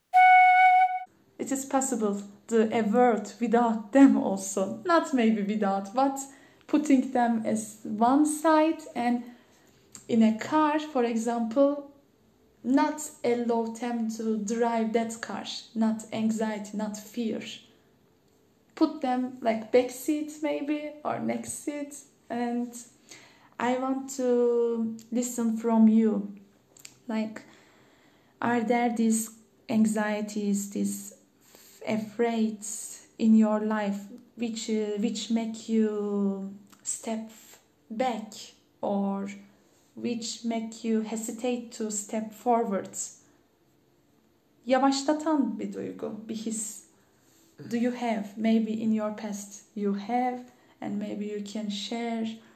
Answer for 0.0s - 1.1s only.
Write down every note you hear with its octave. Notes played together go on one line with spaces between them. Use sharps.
F#5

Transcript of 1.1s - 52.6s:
it is possible to avert without them also not maybe without but putting them as one side and in a car for example not allow them to drive that car not anxiety not fear. Put them like back seat maybe or next seat and i want to listen from you. Like are there these anxieties, these afraids in your life which uh, which make you step back or which make you hesitate to step forwards? Yavaşlatan bir duygu, bir his. Do you have maybe in your past you have and maybe you can share